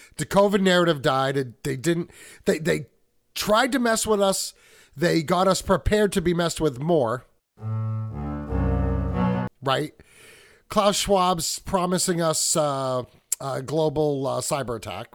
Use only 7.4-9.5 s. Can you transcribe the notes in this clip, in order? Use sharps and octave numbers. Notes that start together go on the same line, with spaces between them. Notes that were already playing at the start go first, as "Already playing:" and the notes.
A2
D2
C2 F#2
B2 F#3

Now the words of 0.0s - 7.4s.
the COVID narrative died. They didn't. They they tried to mess with us. They got us prepared to be messed with more.